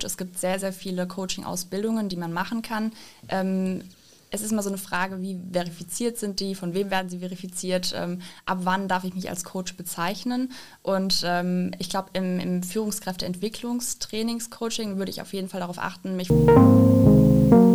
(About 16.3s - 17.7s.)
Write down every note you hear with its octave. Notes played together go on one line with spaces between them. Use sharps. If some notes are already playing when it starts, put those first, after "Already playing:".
Already playing: C2 C3 D#3 A#3 A#4
A#4
G#2 F3 A#3 C4 C5
C#2 C3 D#3 G#3
F#3 A#3 A#4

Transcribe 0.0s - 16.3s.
Es gibt sehr, sehr viele Coaching-Ausbildungen, die man machen kann. Ähm, es ist immer so eine Frage, wie verifiziert sind die, von wem werden sie verifiziert, ähm, ab wann darf ich mich als Coach bezeichnen. Und ähm, ich glaube, im, im Führungskräfteentwicklungstrainingscoaching würde ich auf jeden Fall darauf achten, mich